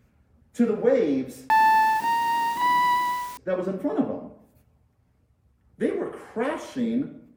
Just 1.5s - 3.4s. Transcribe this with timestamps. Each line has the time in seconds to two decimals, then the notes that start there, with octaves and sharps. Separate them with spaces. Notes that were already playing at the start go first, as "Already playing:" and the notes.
Already playing: A5
2.02 A#5
2.60 B5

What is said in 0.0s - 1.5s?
to the waves